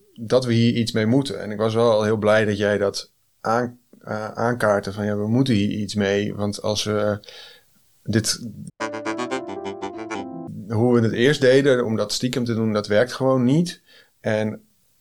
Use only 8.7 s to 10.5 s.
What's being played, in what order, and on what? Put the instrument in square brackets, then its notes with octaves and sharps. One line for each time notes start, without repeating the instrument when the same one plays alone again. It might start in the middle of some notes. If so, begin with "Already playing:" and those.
[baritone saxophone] A2 [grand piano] D4
[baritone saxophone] A2
[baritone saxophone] A2 [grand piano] E4
[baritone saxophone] B2
[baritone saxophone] C3 [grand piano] F4
[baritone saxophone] G2
[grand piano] G4
[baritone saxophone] G2
[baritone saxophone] G2 [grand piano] F4
[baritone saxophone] A2 [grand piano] E4
[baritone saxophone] A2
G2
[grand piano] C4
E3